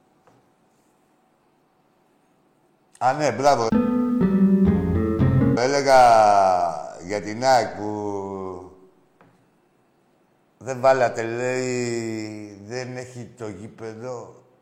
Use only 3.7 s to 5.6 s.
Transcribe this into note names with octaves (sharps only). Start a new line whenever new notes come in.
A3 B3
F#3 G3
A1 F2 G#3
A2
F#1 C3 G#3 C4
G#3 A#3 C#4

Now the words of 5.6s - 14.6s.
Έλεγα για την ΑΕΚ που δεν βάλατε, λέει, δεν έχει το γήπεδο,